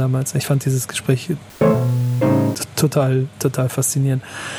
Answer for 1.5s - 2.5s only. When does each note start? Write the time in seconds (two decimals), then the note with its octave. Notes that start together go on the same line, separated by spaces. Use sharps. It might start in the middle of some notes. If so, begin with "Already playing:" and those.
1.61 E3 A3 A4 C5 C#5
1.74 B2
2.21 A2 C#3 G3 D#4 C5